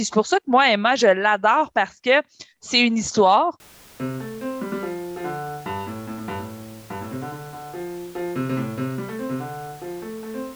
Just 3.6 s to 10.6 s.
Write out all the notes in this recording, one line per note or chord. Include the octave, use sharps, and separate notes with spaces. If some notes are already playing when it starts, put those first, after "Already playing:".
C3
A3
C4
G3
G3
F3
F3
D3
G2
A2
A2
A2
G2
A2
G2
A2
C3
D3
D3
D3
F3
F3
C3
C3
A2
C3
G3
A3
C4
C3
D3
F3
A3
A3
C4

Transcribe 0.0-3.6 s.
c'est pour ça que moi, Emma, je l'adore parce que c'est une histoire.